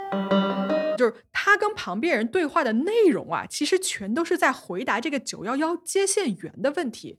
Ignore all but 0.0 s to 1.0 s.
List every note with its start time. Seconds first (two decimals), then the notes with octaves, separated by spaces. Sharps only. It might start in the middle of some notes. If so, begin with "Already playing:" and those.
Already playing: G4
0.12 G3
0.31 G3
0.50 C4
0.69 D#4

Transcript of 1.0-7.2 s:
就是他跟旁边人对话的内容啊，其实全都是在回答这个九幺幺接线员的问题。